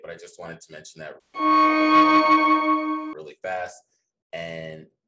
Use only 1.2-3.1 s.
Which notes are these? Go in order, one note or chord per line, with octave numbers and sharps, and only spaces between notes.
D#4 C#6